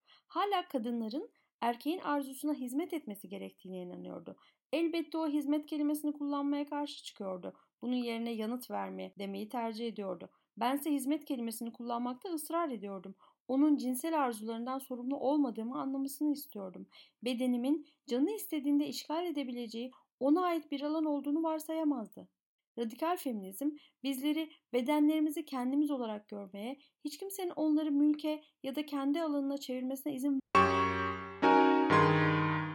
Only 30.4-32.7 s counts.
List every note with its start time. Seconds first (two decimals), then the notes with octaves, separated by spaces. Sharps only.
30.55 F#2 G4 C#5 C#6 E7
31.42 C#4 D#4 F#4 A#4 G#5
31.90 G2 D#3 G#4 C6 G#6